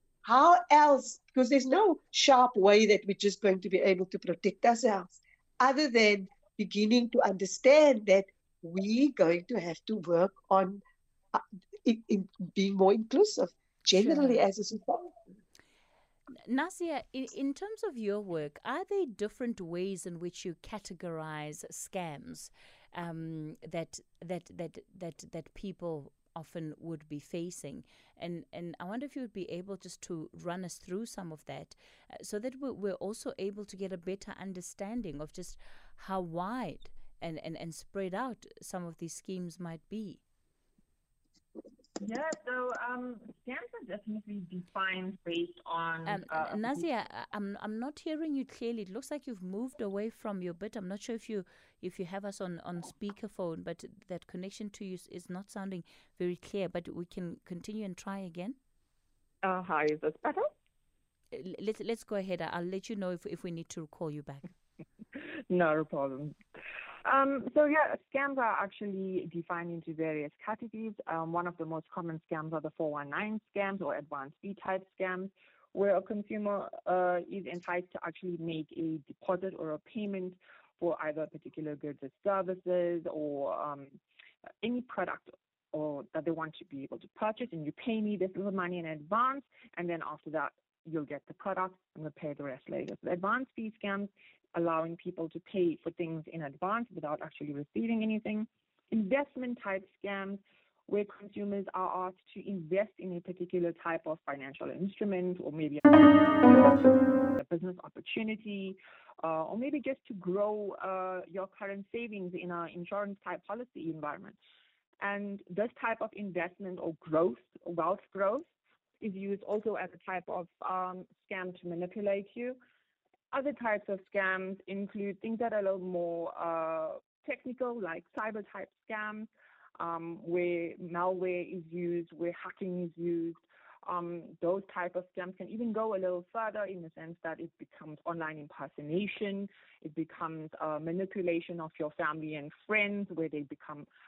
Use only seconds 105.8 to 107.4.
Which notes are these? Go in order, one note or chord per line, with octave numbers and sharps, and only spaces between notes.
D4
D#4
D4
B3
C4
C#4
C4